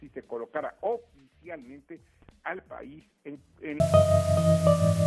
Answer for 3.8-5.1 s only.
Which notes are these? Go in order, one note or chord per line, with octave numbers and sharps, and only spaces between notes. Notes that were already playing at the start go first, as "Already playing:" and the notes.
Already playing: F#2 C#3 E3 D#5 E5
F#2 D#5
E3 D#5
D5
G#2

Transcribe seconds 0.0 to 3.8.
si se colocara oficialmente al país en,